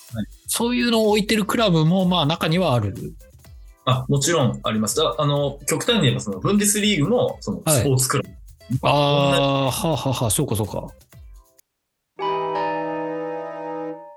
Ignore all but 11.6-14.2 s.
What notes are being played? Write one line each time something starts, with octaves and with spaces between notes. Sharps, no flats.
E3 D#4 G4 G#5 B5
D5 G#5 A#5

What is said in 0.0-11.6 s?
そういうのを置いてるクラブもまあ中にはある。あ、もちろんあります。だあの、極端に言えば、その、ブンデスリーグも、その、はいスポーツクラブ。ああ、はあ、はあはあ、そうかそうか。